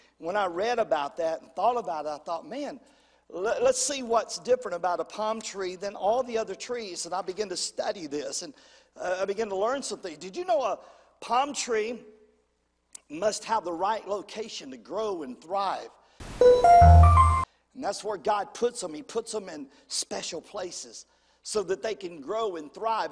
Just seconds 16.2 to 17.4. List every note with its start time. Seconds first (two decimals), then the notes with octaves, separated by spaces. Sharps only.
16.41 B4
16.64 F5
16.81 E2
17.03 D6
17.17 C6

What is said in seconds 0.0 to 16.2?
When I read about that and thought about it, I thought, Man, let, us see what's different about a palm tree than all the other trees. And I began to study this. And uh, I began to learn something. Did you know a palm tree must have the right location to grow and thrive?